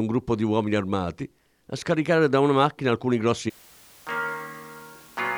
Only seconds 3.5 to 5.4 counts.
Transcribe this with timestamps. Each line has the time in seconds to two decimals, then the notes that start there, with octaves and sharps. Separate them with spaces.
4.07 D#3 A#3 C#4
5.17 A#2 F#3 B3 F4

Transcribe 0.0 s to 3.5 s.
un gruppo di uomini armati a scaricare da una macchina alcuni grossi